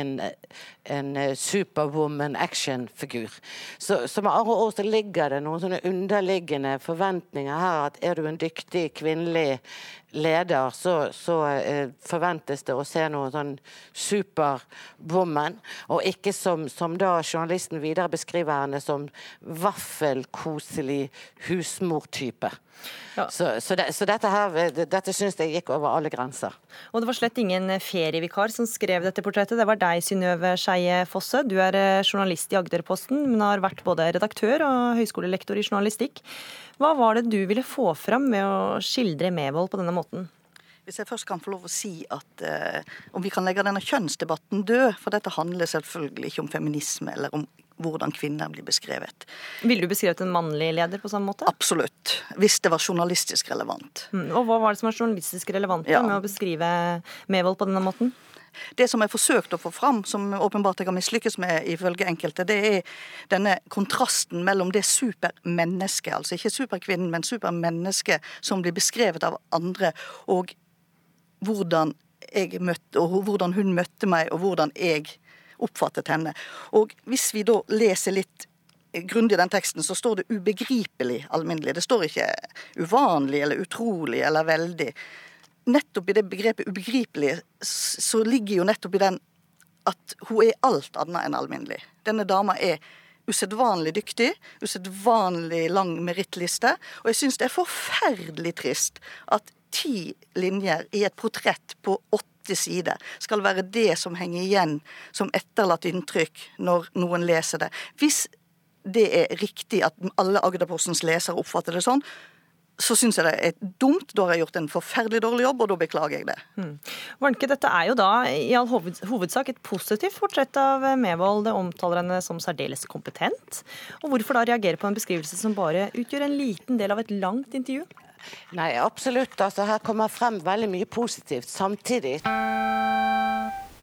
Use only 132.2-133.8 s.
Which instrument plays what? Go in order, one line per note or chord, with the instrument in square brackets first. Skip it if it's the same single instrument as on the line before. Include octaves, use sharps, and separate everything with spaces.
[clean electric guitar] A3 [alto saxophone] G5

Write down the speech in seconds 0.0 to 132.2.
en, en superwoman action-figur. Så, så, med andre ord så ligger det noen sånne underliggende forventninger her. at Er du en dyktig kvinnelig leder, så, så eh, forventes det å se noen sånn superwoman, og ikke som, som, da journalisten videre beskriver henne som vaffelkoselig husmortype. Ja. Så, så, det, så, dette her, dette syns jeg gikk over alle grenser. Og det var slett ingen ferievikar som skrev dette portrettet. Det var deg, Synnøve Skeie Fosse. Du er eh, journalist i Agderposten, men har vært både redaktør og høyskolelektor i journalistikk. Hva var det du ville få fram med å skildre Mevold på denne måten? Hvis jeg først kan få lov å si at eh, om vi kan legge denne kjønnsdebatten død, for dette handler selvfølgelig ikke om feminisme eller om hvordan kvinner blir beskrevet. Ville du beskrevet en mannlig leder på samme måte? Absolutt. Hvis det var journalistisk relevant. Mm, og hva var det som var journalistisk relevant ja. med å beskrive Mevold på denne måten? Det som jeg forsøkte å få fram, som åpenbart jeg har mislykkes med ifølge enkelte, det er denne kontrasten mellom det supermennesket, altså ikke superkvinnen, men supermennesket som blir beskrevet av andre, og hvordan, møtte, og hvordan hun møtte meg, og hvordan jeg oppfattet henne. Og hvis vi da leser litt grundig den teksten, så står det ubegripelig alminnelig. Det står ikke uvanlig eller utrolig eller veldig. Nettopp i det begrepet ubegripelig så ligger jo nettopp i den at hun er alt annet enn alminnelig. Denne dama er usedvanlig dyktig, usedvanlig lang merittliste, og jeg syns det er forferdelig trist at ti linjer i et portrett på åtte sider skal være det som henger igjen som etterlatt inntrykk når noen leser det. Hvis det er riktig at alle Agderpostens lesere oppfatter det sånn, så syns jeg det er dumt. Da har jeg gjort en forferdelig dårlig jobb, og da beklager jeg det. Mm. Warnke, dette er jo da i all hovedsak et positivt portrett av Mevold. Det omtaler henne som særdeles kompetent. Og hvorfor da reagere på en beskrivelse som bare utgjør en liten del av et langt intervju? Nei, absolutt. Altså, her kommer frem veldig mye positivt. Samtidig